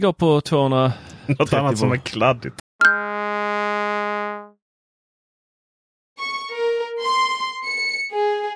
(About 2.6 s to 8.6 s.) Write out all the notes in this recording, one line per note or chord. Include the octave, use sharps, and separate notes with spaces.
G#3 F6 G6
C#6
A#4
C6
C#7
G#4